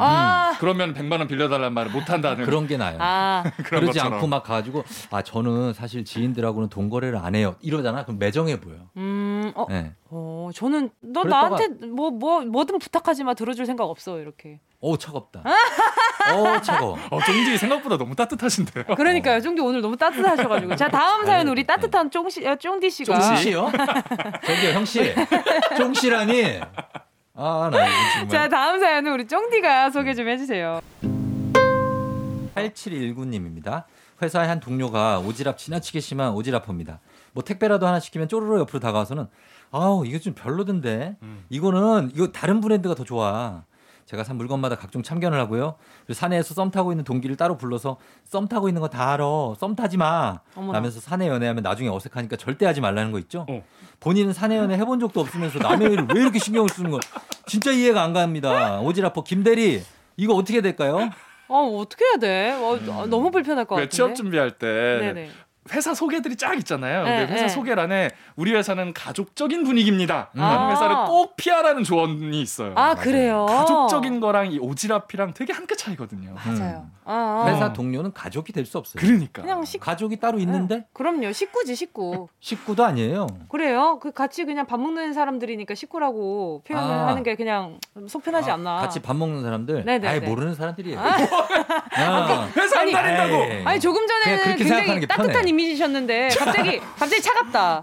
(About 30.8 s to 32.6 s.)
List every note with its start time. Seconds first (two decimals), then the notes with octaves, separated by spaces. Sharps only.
31.02 G1 G#2 C3
31.55 C5